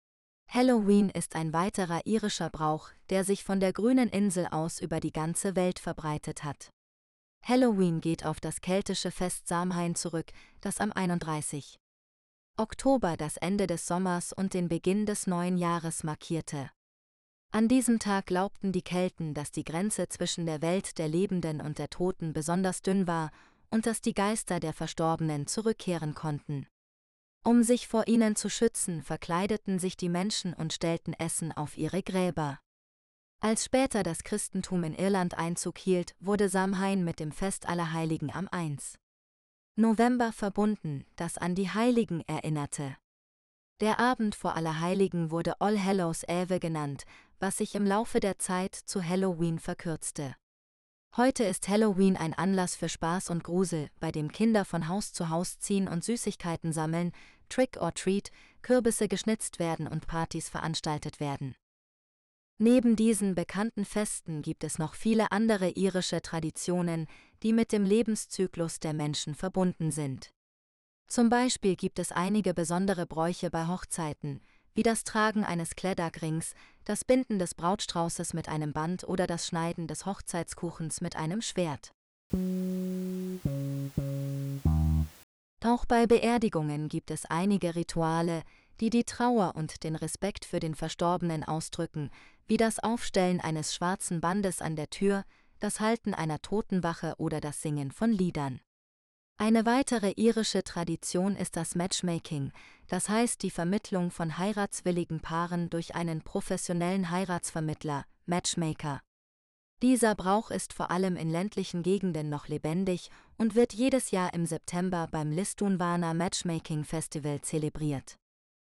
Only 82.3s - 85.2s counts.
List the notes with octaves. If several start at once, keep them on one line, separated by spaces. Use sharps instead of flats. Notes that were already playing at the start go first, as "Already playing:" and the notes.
F#3
C#3
C#3
D#2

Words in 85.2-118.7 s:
Auch bei Beerdigungen gibt es einige Rituale, die die Trauer und den Respekt für den Verstorbenen ausdrücken, wie das Aufstellen eines schwarzen Bandes an der Tür, das Halten einer Totenwache oder das Singen von Liedern. Eine weitere irische Tradition ist das Matchmaking, das heißt die Vermittlung von heiratswilligen Paaren durch einen professionellen Heiratsvermittler, Matchmaker. Dieser Brauch ist vor allem in ländlichen Gegenden noch lebendig und wird jedes Jahr im September beim Listunwana Matchmaking Festival zelebriert.